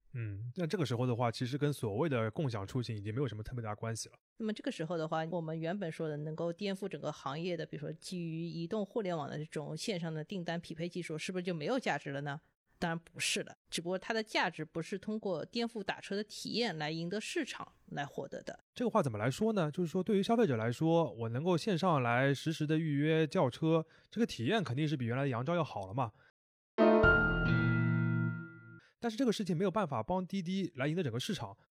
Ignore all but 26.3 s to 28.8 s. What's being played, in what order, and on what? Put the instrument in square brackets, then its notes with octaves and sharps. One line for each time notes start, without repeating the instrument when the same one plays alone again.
[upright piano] A3 D#4 F4
[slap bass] E1 [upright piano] F6
[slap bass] A#2 E3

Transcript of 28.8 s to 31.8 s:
但是这个事情没有办法帮滴滴来赢得整个市场，